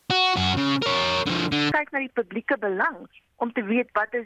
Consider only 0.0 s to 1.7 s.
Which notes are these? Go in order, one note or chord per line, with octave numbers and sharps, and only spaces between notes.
F#4
F#2 F#4
C#3
A#4 C#5
D3 F3
D3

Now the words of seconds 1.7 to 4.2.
kyk na die publieke belang om te weet wat is